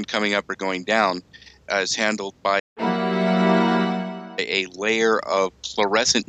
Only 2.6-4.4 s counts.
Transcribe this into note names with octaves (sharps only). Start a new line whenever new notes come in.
F#3 G3 A#3 E4 F#5